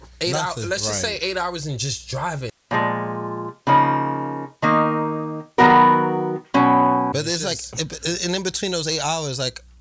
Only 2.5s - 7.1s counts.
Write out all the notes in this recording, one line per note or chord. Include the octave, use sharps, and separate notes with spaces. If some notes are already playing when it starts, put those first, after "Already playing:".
A#2 F3 G#3
C#3 F3 A#3 D#4
D#3 A#3 D#4
D#3 F#3 B3 F#4 A#4
B2 F#3 C#4